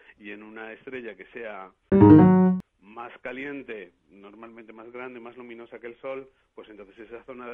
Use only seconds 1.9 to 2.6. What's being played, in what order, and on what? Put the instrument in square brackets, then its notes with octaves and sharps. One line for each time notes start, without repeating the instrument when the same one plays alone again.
[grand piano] G3
G#2
D#3
F#3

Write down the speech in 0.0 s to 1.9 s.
y en una estrella que sea